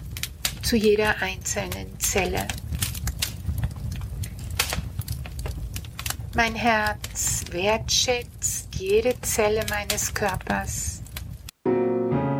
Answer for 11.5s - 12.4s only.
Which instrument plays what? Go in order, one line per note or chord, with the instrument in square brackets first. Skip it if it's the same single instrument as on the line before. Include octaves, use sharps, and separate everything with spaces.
[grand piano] A#2 F#3 C4 F#4
F2 C#3 A3 C#4